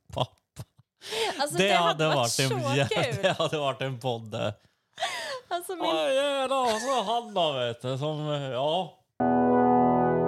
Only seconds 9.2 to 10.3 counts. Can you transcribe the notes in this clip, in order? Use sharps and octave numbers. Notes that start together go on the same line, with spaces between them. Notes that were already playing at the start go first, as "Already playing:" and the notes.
Already playing: E2 B2 B3
B4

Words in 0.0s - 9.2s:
pappa. Alltså, det, hade varit, så en, kul. det hade varit en podd. Alltså, min... Ja, jävlar, så han då vet du. Som, ja.